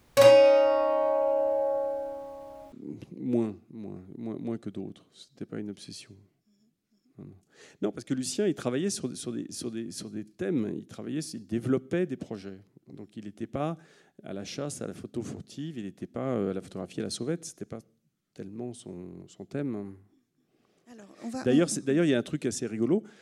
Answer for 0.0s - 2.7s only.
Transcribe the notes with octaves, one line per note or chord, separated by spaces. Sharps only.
C#4 D#4